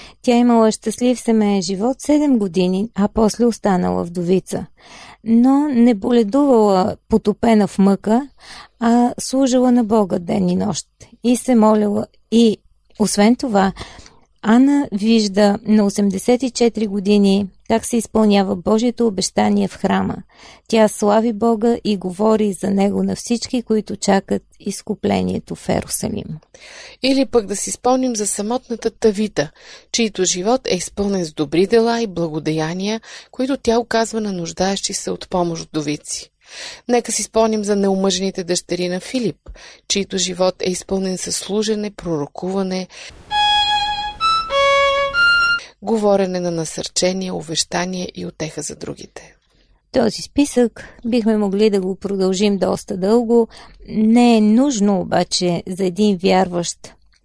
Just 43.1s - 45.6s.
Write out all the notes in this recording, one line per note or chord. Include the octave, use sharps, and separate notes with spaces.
G#5
E6
C#5
F6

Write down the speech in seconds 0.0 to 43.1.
Тя имала щастлив семейен живот 7 години, а после останала вдовица. Но не боледувала потопена в мъка, а служила на Бога ден и нощ. И се молила. И освен това, Ана вижда на 84 години как се изпълнява Божието обещание в храма. Тя слави Бога и говори за него на всички, които чакат изкуплението в Ерусалим. Или пък да си спомним за самотната Тавита, чийто живот е изпълнен с добри дела и благодеяния, които тя оказва на нуждаещи се от помощ вдовици. Нека си спомним за неумъжените дъщери на Филип, чийто живот е изпълнен със служене, пророкуване,